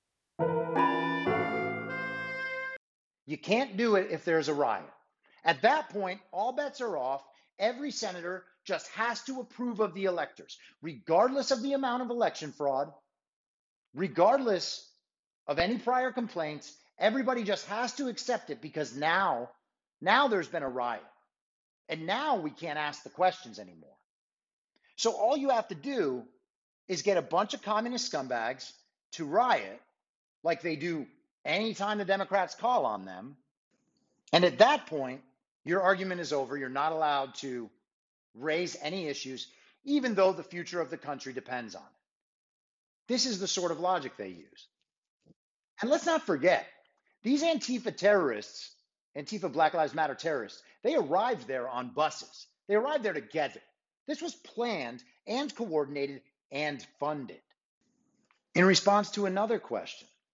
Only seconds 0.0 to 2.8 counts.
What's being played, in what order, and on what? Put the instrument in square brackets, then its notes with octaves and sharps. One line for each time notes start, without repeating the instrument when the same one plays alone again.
[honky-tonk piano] E3 A#4 B4
[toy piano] C#4 F4 B5 [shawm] D5 [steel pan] G#5
[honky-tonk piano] A1 [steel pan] F#4 A4 [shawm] F5
[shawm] C5